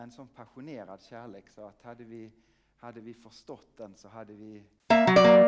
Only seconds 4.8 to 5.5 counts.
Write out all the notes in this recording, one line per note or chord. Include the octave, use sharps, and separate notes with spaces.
A#3 E5
F#3
D5
A#3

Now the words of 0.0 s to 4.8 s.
en sån passionerad kärlek så att hade vi, hade vi förstått den så hade vi,